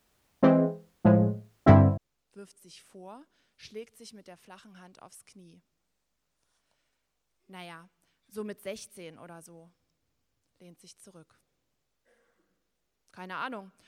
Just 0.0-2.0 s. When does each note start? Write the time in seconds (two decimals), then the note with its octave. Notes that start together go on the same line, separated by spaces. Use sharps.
0.43 E3 G#3 C4
1.05 A2 F3 G#3
1.66 G2 D3 G3 C4 E4